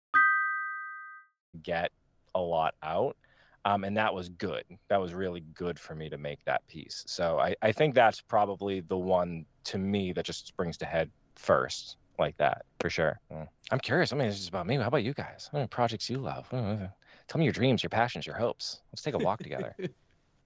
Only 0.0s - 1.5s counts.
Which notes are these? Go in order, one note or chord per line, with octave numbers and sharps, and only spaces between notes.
D#6 G6 B6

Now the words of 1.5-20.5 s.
get a lot out um, and that was good. That was really good for me to make that piece. So I, I think that's probably the one to me that just springs to head first, like that for sure. Mm. I'm curious. I mean, it's just about me. How about you guys? What projects you love? Uh, Tell me your dreams, your passions, your hopes. Let's take a walk together.